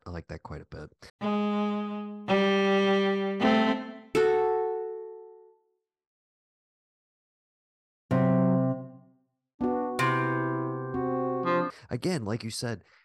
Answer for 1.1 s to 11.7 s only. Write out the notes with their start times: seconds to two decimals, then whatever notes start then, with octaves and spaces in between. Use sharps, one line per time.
1.21 G#3
2.27 G3
3.39 A3 C4
4.15 F#4 A4
8.11 C3 F#3
9.61 B3 D4 F#4
9.99 C3 E4
10.94 C4 F#4
11.46 F3 D4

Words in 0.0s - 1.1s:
I like that quite a bit.